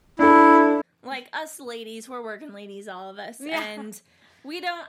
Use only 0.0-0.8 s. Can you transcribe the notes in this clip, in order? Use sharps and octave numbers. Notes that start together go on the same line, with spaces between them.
D4 E4 A4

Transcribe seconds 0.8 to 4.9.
Like us ladies, we're working ladies, all of us, Yeah. and we don't.